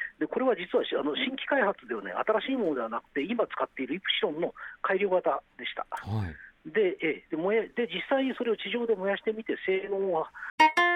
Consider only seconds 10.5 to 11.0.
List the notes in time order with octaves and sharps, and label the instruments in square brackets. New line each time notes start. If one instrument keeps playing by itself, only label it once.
[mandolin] D#4
F4